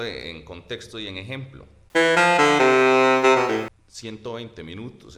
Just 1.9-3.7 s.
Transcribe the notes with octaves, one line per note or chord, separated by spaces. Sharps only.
E3
F3
D3
C3
C3
B2
A2